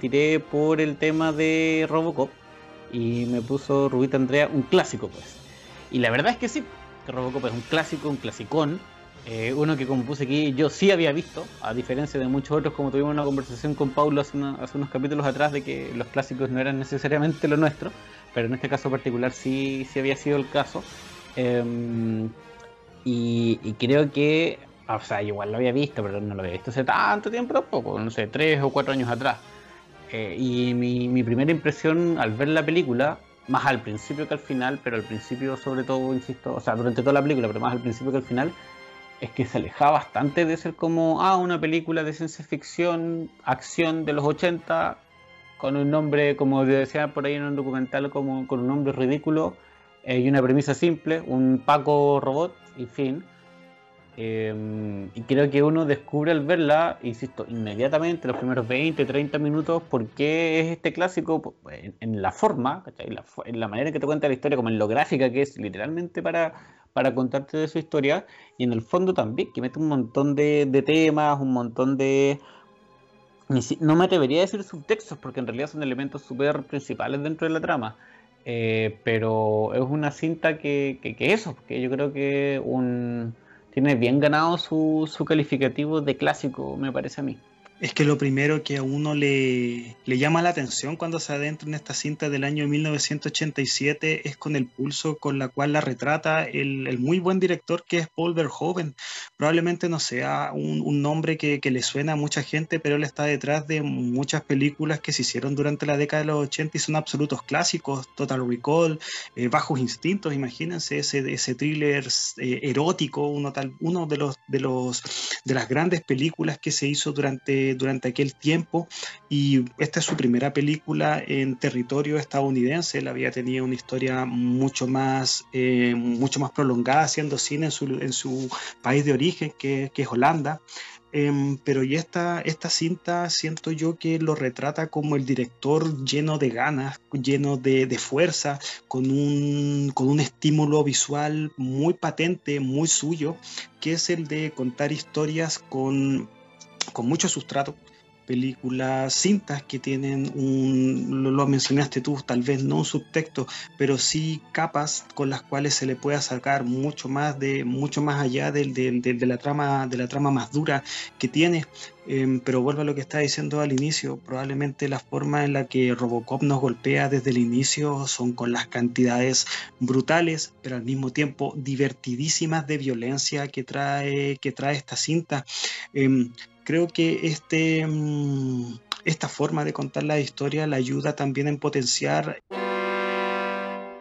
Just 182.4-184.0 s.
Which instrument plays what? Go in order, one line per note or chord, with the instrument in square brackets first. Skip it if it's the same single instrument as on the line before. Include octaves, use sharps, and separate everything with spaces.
[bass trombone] G3 [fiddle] B3 F4 [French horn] F#4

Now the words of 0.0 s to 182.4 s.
tiré por el tema de Robocop. Y me puso Rubita Andrea un clásico, pues. Y la verdad es que sí, que Robocop es un clásico, un clasicón. Eh, uno que como puse aquí yo sí había visto, a diferencia de muchos otros, como tuvimos una conversación con Paulo hace, unos capítulos atrás de que los clásicos no eran necesariamente lo nuestro, pero en este caso particular sí, sí había sido el caso. Em, y, creo que o sea, igual lo había visto, pero no lo había visto hace tanto tiempo tampoco, no sé, tres o cuatro años atrás. Eh, y mi, mi, primera impresión al ver la película, más al principio que al final, pero al principio sobre todo, insisto, o sea, durante toda la película, pero más al principio que al final, es que se alejaba bastante de ser como, ah, una película de ciencia ficción, acción de los 80, con un nombre, como decía por ahí en un documental, como con un nombre ridículo eh, y una premisa simple, un Paco robot y fin Em, y creo que uno descubre al verla, insisto, inmediatamente, los primeros 20, 30 minutos, por qué es este clásico en, la forma, en la manera en que te cuenta la historia, como en lo gráfica que es literalmente para, para contarte de su historia, y en el fondo también, que mete un montón de, temas, un montón de... No me atrevería a decir subtextos, porque en realidad son elementos súper principales dentro de la trama. Eh, pero es una cinta que, que, que eso, que yo creo que un tiene bien ganado su, su calificativo de clásico, me parece a mí. Es que lo primero que a uno le, llama la atención cuando se adentra en esta cinta del año 1987 es con el pulso con la cual la retrata el, muy buen director que es Paul Verhoeven. Probablemente no sea un, nombre que, le suena a mucha gente, pero él está detrás de muchas películas que se hicieron durante la década de los 80 y son absolutos clásicos. Total Recall, eh, Bajos Instintos, imagínense ese, ese thriller eh, erótico, uno, tal, uno de, los, de, los, de las grandes películas que se hizo durante durante aquel tiempo y esta es su primera película en territorio estadounidense. Él había tenido una historia mucho más, eh, mucho más prolongada haciendo cine en su, en su país de origen, que, es Holanda. Em, pero esta, esta cinta siento yo que lo retrata como el director lleno de ganas, lleno de, de fuerza, con un, con un estímulo visual muy patente, muy suyo, que es el de contar historias con con mucho sustrato, películas cintas que tienen un, lo, mencionaste tú, tal vez no un subtexto, pero sí capas con las cuales se le pueda sacar mucho más de mucho más allá de, la trama de la trama más dura que tiene. Em, pero vuelvo a lo que estaba diciendo al inicio, probablemente la forma en la que Robocop nos golpea desde el inicio son con las cantidades brutales, pero al mismo tiempo divertidísimas de violencia que trae, que trae esta cinta. Em, creo que este, mm, esta forma de contar la historia la ayuda también en potenciar